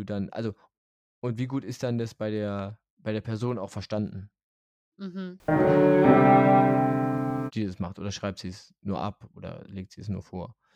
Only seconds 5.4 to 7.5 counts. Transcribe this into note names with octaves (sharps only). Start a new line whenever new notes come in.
D#3
D3 F#3
C3 G3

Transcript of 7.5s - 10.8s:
die das macht? Oder schreibt sie es nur ab oder legt sie es nur vor?